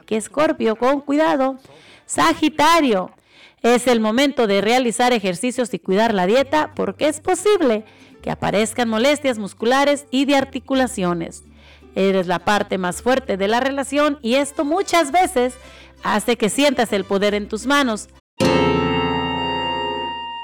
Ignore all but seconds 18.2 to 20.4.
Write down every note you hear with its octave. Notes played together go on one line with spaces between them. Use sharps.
E2 C#3 F3 C4 A4 A#5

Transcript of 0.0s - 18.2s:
que Escorpio, con cuidado. Sagitario, es el momento de realizar ejercicios y cuidar la dieta porque es posible que aparezcan molestias musculares y de articulaciones. Eres la parte más fuerte de la relación y esto muchas veces hace que sientas el poder en tus manos.